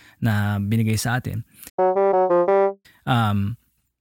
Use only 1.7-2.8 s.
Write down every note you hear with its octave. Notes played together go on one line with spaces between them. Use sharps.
F#3
G3
F#3
F3
G3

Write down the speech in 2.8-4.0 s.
Um,